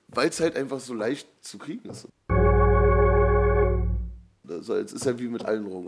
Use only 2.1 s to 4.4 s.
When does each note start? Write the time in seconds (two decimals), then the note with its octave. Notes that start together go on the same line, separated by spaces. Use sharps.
2.30 A#1 G2 F3 F#4 G#4 C#5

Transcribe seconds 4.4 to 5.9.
Also es ist ja wie mit allen Drogen.